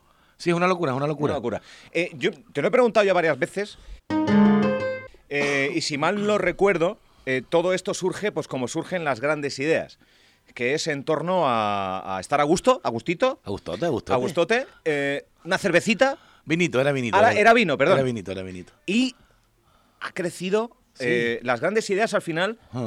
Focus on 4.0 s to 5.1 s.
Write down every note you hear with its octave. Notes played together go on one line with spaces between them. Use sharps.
D#4
D3 G#3 D4
F4
C5
C5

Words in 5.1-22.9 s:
y si mal no recuerdo, todo esto surge pues como surgen las grandes ideas, que es en torno a, a estar a gusto, a gustito, A gustote, a gustote. a gustote, eh, una cervecita Vinito, era vinito. Era vino, perdón. Era vinito, era vinito. y ha crecido. Sí. eh, las grandes ideas al final